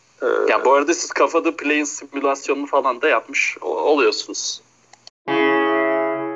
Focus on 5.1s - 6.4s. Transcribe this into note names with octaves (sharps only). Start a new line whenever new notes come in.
C#3 E4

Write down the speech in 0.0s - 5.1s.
E, ya bu arada siz kafada play'in simülasyonunu falan da yapmış oluyorsunuz